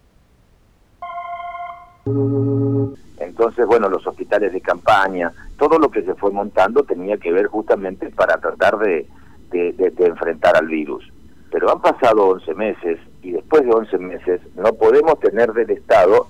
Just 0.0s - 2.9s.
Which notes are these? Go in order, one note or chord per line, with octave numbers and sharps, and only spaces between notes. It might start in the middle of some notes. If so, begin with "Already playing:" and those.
F5 C6
A#2 C#4 G#4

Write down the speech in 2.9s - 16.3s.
Entonces, bueno, los hospitales de campaña, todo lo que se fue montando tenía que ver justamente para tratar de, de enfrentar al virus. Pero han pasado 11 meses y después de 11 meses no podemos tener del Estado